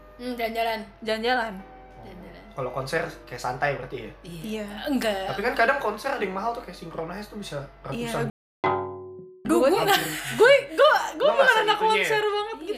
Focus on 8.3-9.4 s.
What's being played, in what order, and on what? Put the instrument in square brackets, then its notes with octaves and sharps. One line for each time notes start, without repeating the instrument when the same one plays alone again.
[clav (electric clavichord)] G2 C#3 [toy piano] F#4